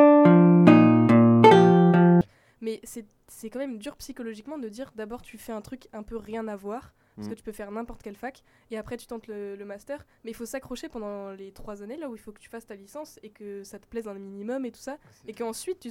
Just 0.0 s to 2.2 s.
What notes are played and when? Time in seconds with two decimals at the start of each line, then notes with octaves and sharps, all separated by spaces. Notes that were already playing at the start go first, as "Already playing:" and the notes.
Already playing: D4
0.25 F3
0.67 A#2 D#4
1.09 A#2
1.44 A4
1.51 F3 G4
1.94 F3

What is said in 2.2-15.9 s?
Ouais. Mais c'est quand même dur psychologiquement de dire d'abord tu fais un truc un peu rien à voir, parce Mm. que tu peux faire n'importe quelle fac, et après tu tentes le, le master, mais il faut s'accrocher pendant les trois années là où il faut que tu fasses ta licence et que ça te plaise un minimum et tout ça, C'est- et qu'ensuite tu